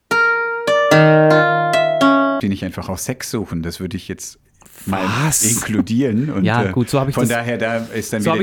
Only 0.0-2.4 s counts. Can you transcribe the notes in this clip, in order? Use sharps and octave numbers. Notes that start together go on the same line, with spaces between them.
A#4
D5
D#3
F4
E5
C#4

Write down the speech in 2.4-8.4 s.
die nicht einfach auch Sex suchen. Das würde ich jetzt mal Was? inkludieren. Und, Ja, äh, gut, so habe ich Von das- daher, da ist dann so habe